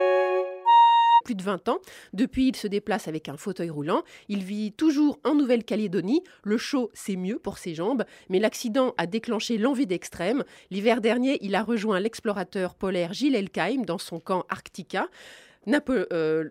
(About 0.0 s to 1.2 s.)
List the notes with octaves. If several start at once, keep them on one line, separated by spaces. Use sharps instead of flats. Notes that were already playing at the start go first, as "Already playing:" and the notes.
Already playing: F#4 C#5 G#5
A#5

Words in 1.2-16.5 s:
plus de 20 ans. Depuis, il se déplace avec un fauteuil roulant. Il vit toujours en Nouvelle-Calédonie. Le chaud, c'est mieux pour ses jambes, mais l'accident a déclenché l'envie d'extrême. L'hiver dernier, il a rejoint l'explorateur polaire Gilles Elkheim dans son camp Arctica. Euh,